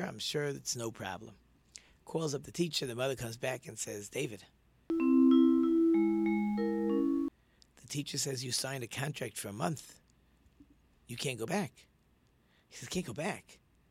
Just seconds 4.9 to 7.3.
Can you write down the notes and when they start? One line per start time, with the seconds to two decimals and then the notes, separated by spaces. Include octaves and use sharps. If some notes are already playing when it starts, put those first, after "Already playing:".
Already playing: E4
5.00 C4
5.31 E4
5.63 E4
5.94 G#3
6.26 G#3
6.58 E4 A#4
6.89 C#4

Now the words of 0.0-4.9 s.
I'm sure it's no problem. Calls up the teacher. The mother comes back and says, David,